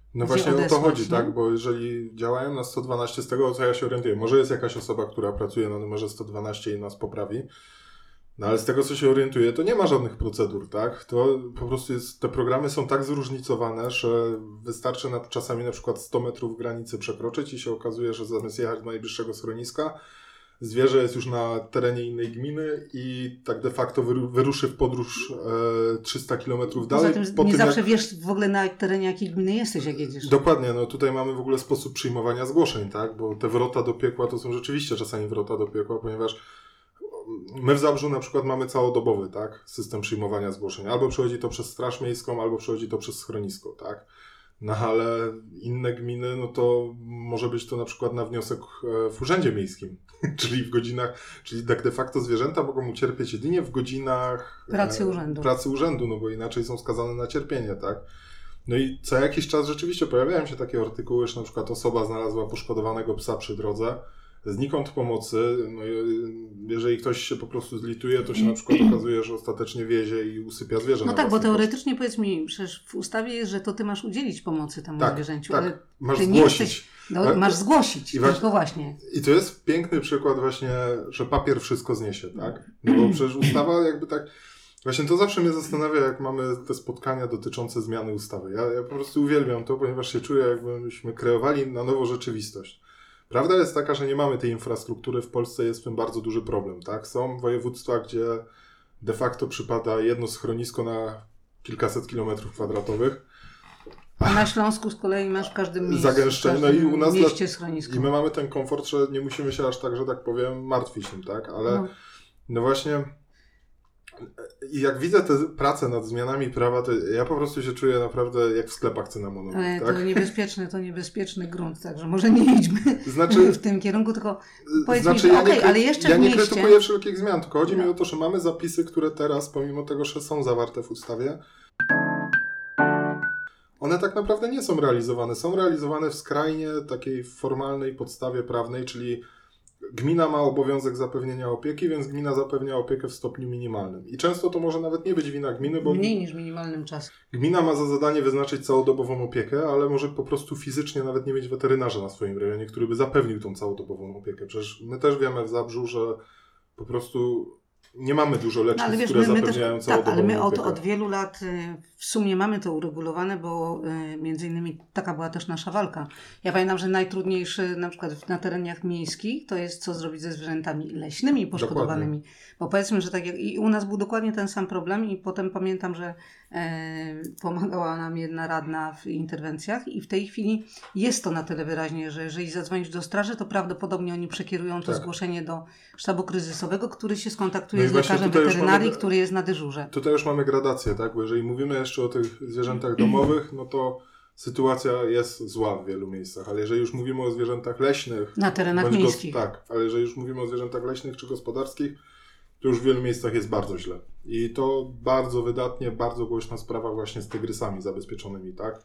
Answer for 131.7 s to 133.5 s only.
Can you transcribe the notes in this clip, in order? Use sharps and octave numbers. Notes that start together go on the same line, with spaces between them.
G6
D3 F3 A3 C4 D#4 G#6
G6
D3 F3 A3 D4 F#4 F#6
F#6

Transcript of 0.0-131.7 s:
No właśnie odesłać, o to chodzi, tak? Bo jeżeli działają na 112, z tego co ja się orientuję, może jest jakaś osoba, która pracuje na numerze 112 i nas poprawi, no ale z tego, co się orientuję, to nie ma żadnych procedur, tak? To po prostu jest, te programy są tak zróżnicowane, że wystarczy na, czasami na przykład 100 metrów granicy przekroczyć i się okazuje, że zamiast jechać do najbliższego schroniska, zwierzę jest już na terenie innej gminy i tak de facto wyruszy w podróż e, 300 kilometrów dalej. Poza tym po nie tym, zawsze jak... wiesz w ogóle na terenie jakiej gminy jesteś, jak jedziesz. Dokładnie, no tutaj mamy w ogóle sposób przyjmowania zgłoszeń, tak? Bo te wrota do piekła to są rzeczywiście czasami wrota do piekła, ponieważ my w Zabrzu na przykład mamy całodobowy, tak? System przyjmowania zgłoszeń. Albo przechodzi to przez Straż Miejską, albo przechodzi to przez schronisko, tak? No ale inne gminy, no to może być to na przykład na wniosek e, w urzędzie miejskim, czyli w godzinach, czyli tak de facto zwierzęta mogą ucierpieć jedynie w godzinach e, pracy urzędu. Pracy urzędu, no bo inaczej są skazane na cierpienie, tak? No i co jakiś czas rzeczywiście pojawiają się takie artykuły, że na przykład osoba znalazła poszkodowanego psa przy drodze, znikąd pomocy. No, jeżeli ktoś się po prostu zlituje, to się na przykład okazuje, że ostatecznie wiezie i usypia zwierzę. No tak, bo teoretycznie kość. powiedz mi, przecież w ustawie jest, że to ty masz udzielić pomocy temu tak, zwierzęciu, tak. ale masz zgłosić. Jesteś, no, masz zgłosić, I właśnie, właśnie. I to jest piękny przykład właśnie, że papier wszystko zniesie, tak? No bo przecież ustawa jakby tak... Właśnie to zawsze mnie zastanawia, jak mamy te spotkania dotyczące zmiany ustawy. Ja, ja po prostu uwielbiam to, ponieważ się czuję, jakbyśmy kreowali na nowo rzeczywistość. Prawda jest taka, że nie mamy tej infrastruktury. W Polsce jest w tym bardzo duży problem. Tak? Są województwa, gdzie de facto przypada jedno schronisko na kilkaset kilometrów kwadratowych. A na Śląsku z kolei masz w każdym miejscu. Zagęszczenie. No i u nas mieście schronisko. I my mamy ten komfort, że nie musimy się aż tak, że tak powiem, martwić tym, tak? Ale no, no właśnie i jak widzę te prace nad zmianami prawa, to ja po prostu się czuję naprawdę jak w sklepach cynamonowych. Ale tak? to niebezpieczny, to niebezpieczny grunt, także może nie idźmy znaczy, w tym kierunku, tylko powiedz znaczy, mi, ja okay, ale jeszcze Ja nie mieście... krytykuję wszelkich zmian, tylko chodzi no. mi o to, że mamy zapisy, które teraz, pomimo tego, że są zawarte w ustawie,